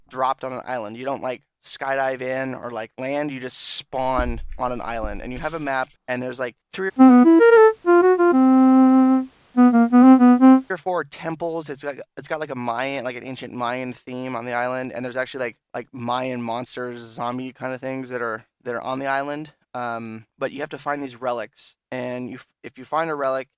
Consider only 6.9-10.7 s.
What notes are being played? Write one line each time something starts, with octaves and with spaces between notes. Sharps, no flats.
C4
B3
E4
A#4
A#4
A4
F4
F#4
F4
C4
B3
A#3
B3
C4
B3
C4